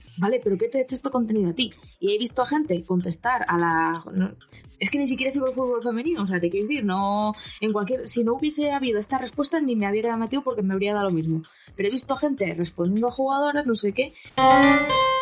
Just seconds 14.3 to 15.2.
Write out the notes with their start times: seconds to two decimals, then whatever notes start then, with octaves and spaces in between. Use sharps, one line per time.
14.38 C4
14.51 C#4
14.63 D4
14.89 C5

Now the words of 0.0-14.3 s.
vale, pero ¿qué te ha hecho este contenido a ti? Y he visto a gente contestar a la... Es que ni siquiera sigo el fútbol femenino, o sea, te quiero decir, no. En cualquier. Si no hubiese habido esta respuesta, ni me habría metido porque me habría dado lo mismo. Pero he visto gente respondiendo a jugadoras, no sé qué,